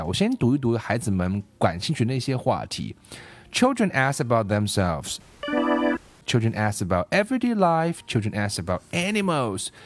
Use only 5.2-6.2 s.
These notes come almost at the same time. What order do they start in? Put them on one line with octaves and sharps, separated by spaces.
D5 D4 B3 E4